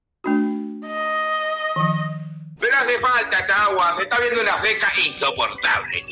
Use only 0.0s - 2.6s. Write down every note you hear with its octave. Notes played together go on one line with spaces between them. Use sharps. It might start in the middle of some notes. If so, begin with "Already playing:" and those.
A3 D4 F#4
D#5
D#3 F3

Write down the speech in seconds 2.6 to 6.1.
Pero hace falta esta agua, se está viendo una seca insoportable.